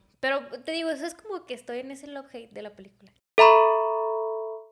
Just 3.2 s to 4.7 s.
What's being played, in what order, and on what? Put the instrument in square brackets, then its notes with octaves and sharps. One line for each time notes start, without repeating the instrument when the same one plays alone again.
[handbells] A4 E5 A#5 B5 C#6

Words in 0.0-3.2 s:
Pero te digo, eso es como que estoy en ese love hate de la película.